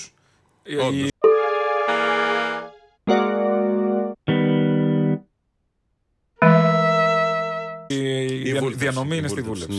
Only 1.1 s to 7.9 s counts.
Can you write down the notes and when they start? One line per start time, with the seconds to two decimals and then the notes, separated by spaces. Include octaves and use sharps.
1.24 G#4 A4 D5 F5 G#5
1.88 E3 A#3
3.07 G#3 A#3 F#4 D5
4.28 D#3 G3 B3
6.42 E3 G#3 A3 A#4 E5